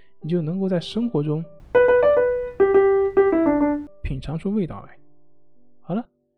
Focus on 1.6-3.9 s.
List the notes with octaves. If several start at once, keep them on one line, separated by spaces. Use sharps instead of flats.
B4
B4
D5
B4
G4
G4
G4
E4
D4
D4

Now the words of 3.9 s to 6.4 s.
品尝出味道来。好了，